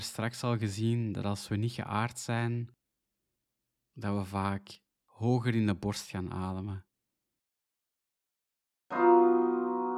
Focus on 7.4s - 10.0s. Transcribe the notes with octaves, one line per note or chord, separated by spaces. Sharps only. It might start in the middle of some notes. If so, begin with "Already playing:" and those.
F#3 B3 D#4 F4